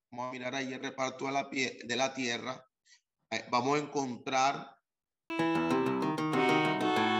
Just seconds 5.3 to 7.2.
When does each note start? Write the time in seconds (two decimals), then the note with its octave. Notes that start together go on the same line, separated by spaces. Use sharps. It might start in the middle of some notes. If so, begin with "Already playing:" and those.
Already playing: E4
5.39 E3
5.55 E2
5.70 C3
5.86 C2
6.02 D#3
6.18 D#3
6.33 C3 D#4 F#4
6.49 D#3
6.65 C2
6.80 D#4 F#4 A4
6.96 A2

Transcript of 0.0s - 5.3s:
Vamos a mirar ahí el reparto de la, de la tierra. Eh, vamos a encontrar